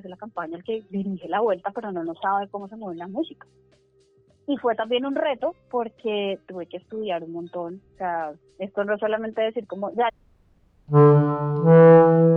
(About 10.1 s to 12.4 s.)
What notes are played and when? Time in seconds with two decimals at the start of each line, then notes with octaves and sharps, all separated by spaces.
10.91 D3
11.59 E3